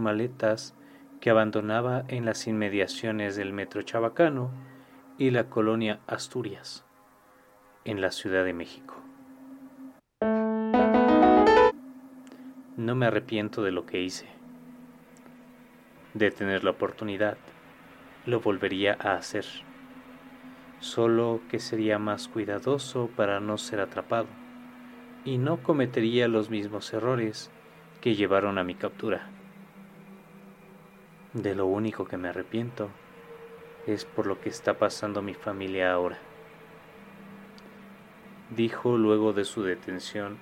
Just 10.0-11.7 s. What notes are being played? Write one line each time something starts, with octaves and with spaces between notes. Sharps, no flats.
A3
B3
A3
B3
D#4
F#4
G#4
A4
B4